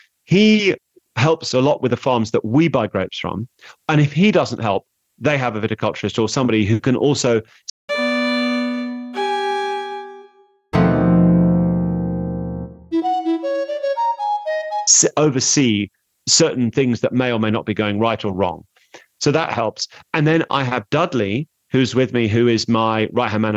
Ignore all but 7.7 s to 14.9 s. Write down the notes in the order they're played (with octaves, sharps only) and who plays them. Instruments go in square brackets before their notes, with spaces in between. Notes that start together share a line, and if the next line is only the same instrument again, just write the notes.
[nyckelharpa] B3 D5
G4 G#5
[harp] D#2 B2 F3 A3 B3 C4
[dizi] E4
F#5
E4
C#5
D5
C#5
A#5
G#5
D#5
G#5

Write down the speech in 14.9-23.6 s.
oversee certain things that may or may not be going right or wrong. So that helps. And then I have Dudley, who's with me, who is my right hand man.